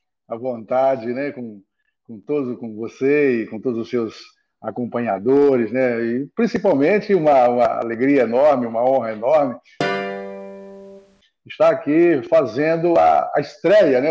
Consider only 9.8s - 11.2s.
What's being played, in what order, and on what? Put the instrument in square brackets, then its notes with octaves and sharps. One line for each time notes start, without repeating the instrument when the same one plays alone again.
[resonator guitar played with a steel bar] G3 G4 B4 D5 F5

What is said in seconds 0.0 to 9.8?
à vontade, né, com com todos, com você e com todos os seus acompanhadores, né? E principalmente uma, uma alegria enorme, uma honra enorme